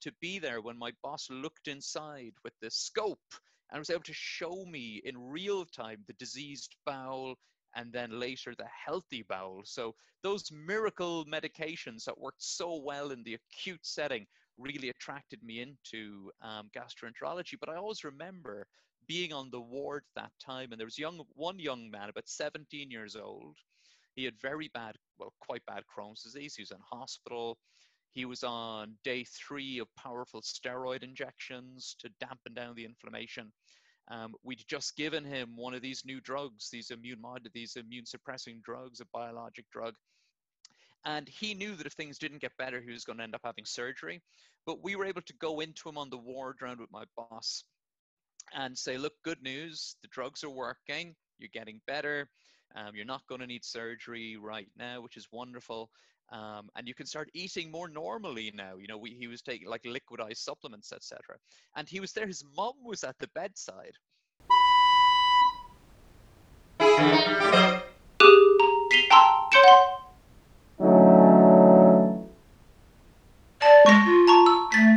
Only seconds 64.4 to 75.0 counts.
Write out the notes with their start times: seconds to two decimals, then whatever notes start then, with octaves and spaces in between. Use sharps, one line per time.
64.50 B5
66.80 E4 G#4
66.97 D3 E3
67.12 D#4
67.26 G3
67.40 A2 G4
67.52 F#3 C5 D#5
68.20 G4 G#4 D6 D#6 F#6 D#7
68.60 A#5
68.91 B6 C7 D#7 F7 G7
69.10 G5 A5 A#5 C6 E6
69.52 C#5 C6 G6 C#7 D7 E7
69.64 F#5 C6
70.82 D3 E3 F#3 A3 C#4 D#4
73.62 D5 A5
73.86 G#3 C#6 A#6
74.05 F4
74.27 A5 A#5 C#6
74.46 E6
74.72 A3 A6 B6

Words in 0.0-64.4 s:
to be there when my boss looked inside with the scope and was able to show me in real time the diseased bowel and then later the healthy bowel. So those miracle medications that worked so well in the acute setting really attracted me into um, gastroenterology. But I always remember being on the ward that time, and there was young one young man, about 17 years old. He had very bad, well, quite bad Crohn's disease. He was in hospital. He was on day three of powerful steroid injections to dampen down the inflammation. Um, we'd just given him one of these new drugs, these immune mod, these immune suppressing drugs, a biologic drug. And he knew that if things didn't get better, he was going to end up having surgery. But we were able to go into him on the ward round with my boss and say, look, good news, the drugs are working, you're getting better, um, you're not going to need surgery right now, which is wonderful. Um, and you can start eating more normally now. You know, we, he was taking like liquidized supplements, etc. And he was there. His mom was at the bedside,